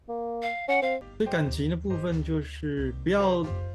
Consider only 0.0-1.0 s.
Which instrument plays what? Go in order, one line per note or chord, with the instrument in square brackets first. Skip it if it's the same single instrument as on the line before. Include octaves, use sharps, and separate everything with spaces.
[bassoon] A#3
[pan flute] F5
[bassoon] C#4 [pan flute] F#5
[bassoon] C4 [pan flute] F5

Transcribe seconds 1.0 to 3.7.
所以感情的部分就是不要